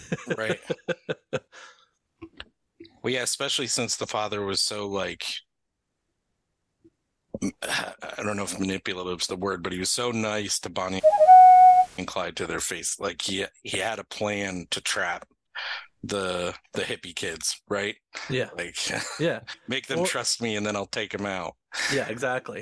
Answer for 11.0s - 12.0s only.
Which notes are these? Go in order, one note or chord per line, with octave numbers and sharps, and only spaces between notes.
D#5
G#5
D#5
F#5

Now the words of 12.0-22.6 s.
and Clyde to their face. Like he he had a plan to trap the the hippie kids, right? yeah, Like yeah, make them Well- trust me, and then I'll take them out. yeah, exactly.